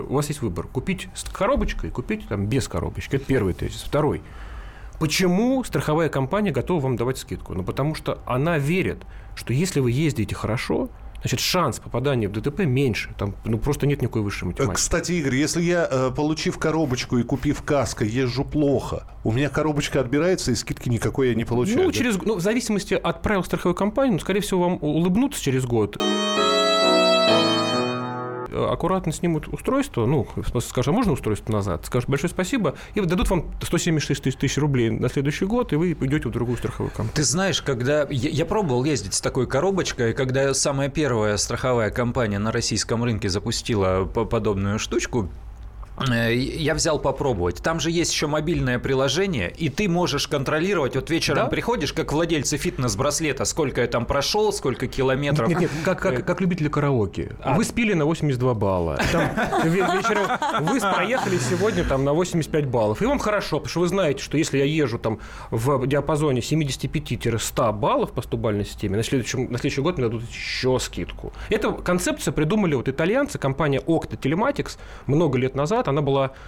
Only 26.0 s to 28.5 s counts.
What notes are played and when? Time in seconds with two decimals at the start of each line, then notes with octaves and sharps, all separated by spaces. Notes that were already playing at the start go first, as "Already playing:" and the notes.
Already playing: G#3 D#4 F#4 A4 D#5
26.36 F#3 C#4 G#4 E5
26.82 F#3 B3 D#4
27.27 A2 E3 B3 E4 A4 D#5
27.73 B2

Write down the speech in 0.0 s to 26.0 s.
У вас есть выбор. Купить с коробочкой и купить там без коробочки. Это первый тезис. Второй. Почему страховая компания готова вам давать скидку? Ну, потому что она верит, что если вы ездите хорошо, значит, шанс попадания в ДТП меньше. Там ну, просто нет никакой высшей математики. Кстати, Игорь, если я, э, получив коробочку и купив каско, езжу плохо, у меня коробочка отбирается, и скидки никакой я не получаю. Ну, да? через, ну в зависимости от правил страховой компании, ну, скорее всего, вам улыбнутся через год,